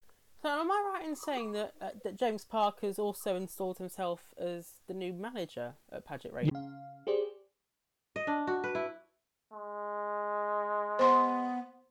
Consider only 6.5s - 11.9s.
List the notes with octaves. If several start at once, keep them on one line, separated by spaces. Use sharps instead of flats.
C#3 F5
G4 G#4 C5 D5
D#5
D4
F#4
B4
E4
G#3
B3 C5 C6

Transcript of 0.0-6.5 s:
So am I right in saying that uh, that James Parker's also installed himself as the new manager at Paget Rangers?